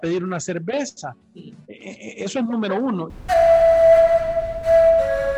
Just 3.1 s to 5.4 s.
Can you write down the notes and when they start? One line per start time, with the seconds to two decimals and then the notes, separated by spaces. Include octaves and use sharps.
3.29 F#5
3.33 E5
4.65 E5
4.99 C#5